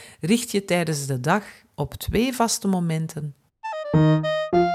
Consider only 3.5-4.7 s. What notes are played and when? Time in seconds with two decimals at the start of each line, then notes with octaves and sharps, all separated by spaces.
3.64 A5
3.73 D#5
3.84 D5
3.94 D#3 D#5
4.23 D#5
4.53 F3 F5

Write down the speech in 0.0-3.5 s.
richt je tijdens de dag op twee vaste momenten